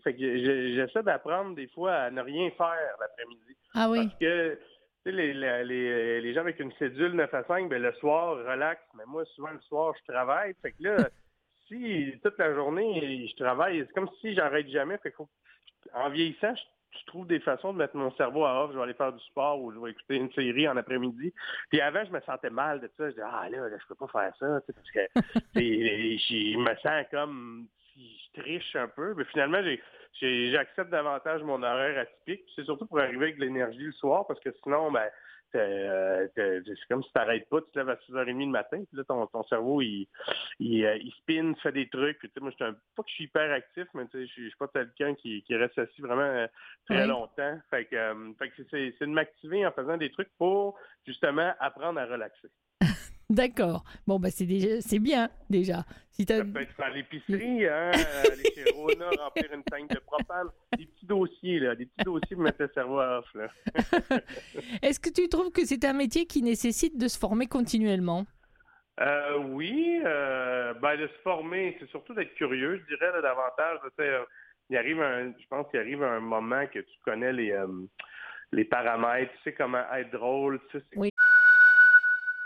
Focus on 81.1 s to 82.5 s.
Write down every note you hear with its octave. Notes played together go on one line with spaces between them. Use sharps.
F#6